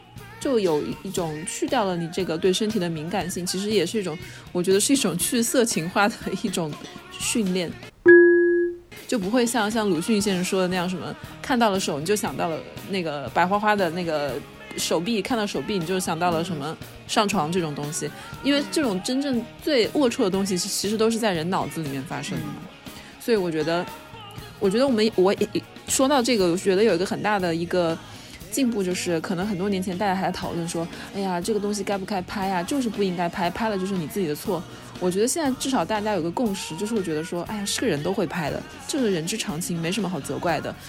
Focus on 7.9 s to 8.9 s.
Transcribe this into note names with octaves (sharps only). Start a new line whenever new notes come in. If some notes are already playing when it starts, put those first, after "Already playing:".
F4 G#6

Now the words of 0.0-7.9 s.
就有一种去掉了你这个对身体的敏感性，其实也是一种，我觉得是一种去色情化的一种训练，